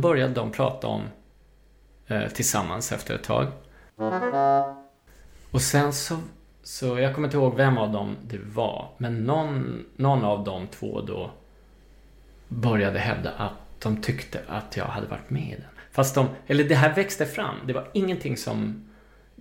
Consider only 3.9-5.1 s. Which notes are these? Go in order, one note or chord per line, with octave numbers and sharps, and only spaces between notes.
A2
F#3
B3
C#3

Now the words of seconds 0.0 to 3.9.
började de prata om eh, tillsammans efter ett tag.